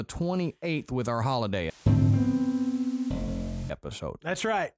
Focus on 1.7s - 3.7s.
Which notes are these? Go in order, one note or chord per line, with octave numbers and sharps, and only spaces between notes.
G#2 D3 F3 C4
B3 C4
F1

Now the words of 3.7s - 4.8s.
episode. That's right.